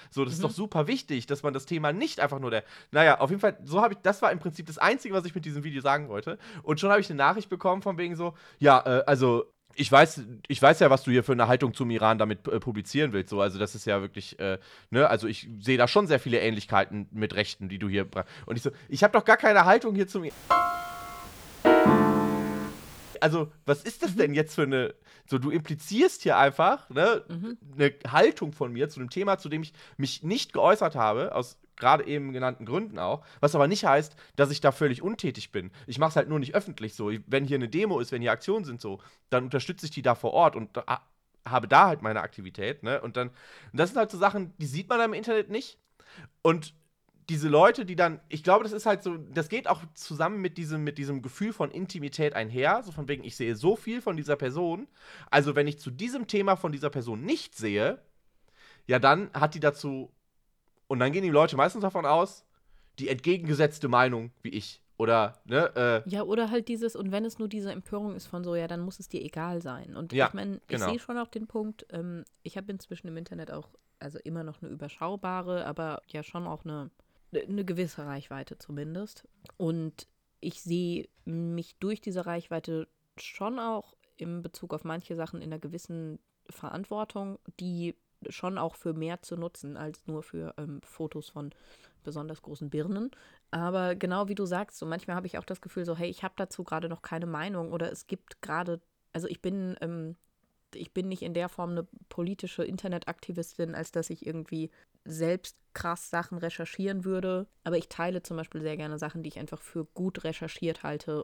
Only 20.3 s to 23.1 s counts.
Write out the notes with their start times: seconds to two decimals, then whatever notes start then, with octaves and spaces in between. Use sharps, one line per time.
20.50 F5 C6 C#6 E6
21.65 D#4 E4 F#4 A4 A#4
21.86 G#2 D3 F3 A3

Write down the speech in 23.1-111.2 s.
Also was ist das mhm. denn jetzt für eine? So, du implizierst hier einfach ne, mhm. eine Haltung von mir zu einem Thema, zu dem ich mich nicht geäußert habe, aus gerade eben genannten Gründen auch. Was aber nicht heißt, dass ich da völlig untätig bin. Ich mache es halt nur nicht öffentlich so. Wenn hier eine Demo ist, wenn hier Aktionen sind so, dann unterstütze ich die da vor Ort und habe da halt meine Aktivität, ne? Und dann, und das sind halt so Sachen, die sieht man im Internet nicht. Und diese Leute, die dann, ich glaube, das ist halt so, das geht auch zusammen mit diesem, mit diesem Gefühl von Intimität einher, so von wegen, ich sehe so viel von dieser Person. Also, wenn ich zu diesem Thema von dieser Person nicht sehe, ja, dann hat die dazu, und dann gehen die Leute meistens davon aus, die entgegengesetzte Meinung wie ich. Oder, ne? Äh, ja, oder halt dieses, und wenn es nur diese Empörung ist von so, ja, dann muss es dir egal sein. Und Ja, ich meine, ich genau. sehe schon auch den Punkt, ähm, ich habe inzwischen im Internet auch, also immer noch eine überschaubare, aber ja schon auch eine, eine gewisse Reichweite zumindest. Und ich sehe mich durch diese Reichweite schon auch in Bezug auf manche Sachen in einer gewissen Verantwortung, die schon auch für mehr zu nutzen als nur für ähm, Fotos von besonders großen Birnen. Aber genau wie du sagst, so manchmal habe ich auch das Gefühl, so, hey, ich habe dazu gerade noch keine Meinung oder es gibt gerade, also ich bin, ähm, ich bin nicht in der Form eine politische Internetaktivistin, als dass ich irgendwie selbst krass Sachen recherchieren würde. Aber ich teile zum Beispiel sehr gerne Sachen, die ich einfach für gut recherchiert halte